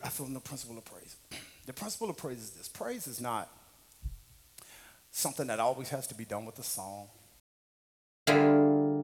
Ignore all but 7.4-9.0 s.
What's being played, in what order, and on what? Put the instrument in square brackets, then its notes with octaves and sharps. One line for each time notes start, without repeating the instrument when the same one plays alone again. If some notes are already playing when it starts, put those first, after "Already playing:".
[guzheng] D3 G3 A#3 E4 F4 G#4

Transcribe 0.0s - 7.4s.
I feel the principle of praise. The principle of praise is this praise is not something that always has to be done with a song.